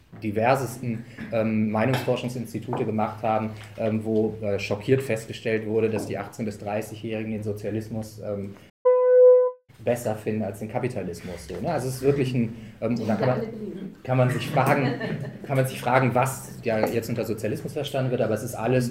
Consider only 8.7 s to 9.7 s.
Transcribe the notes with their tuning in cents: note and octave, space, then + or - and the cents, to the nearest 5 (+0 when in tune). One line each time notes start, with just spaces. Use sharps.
B4 +25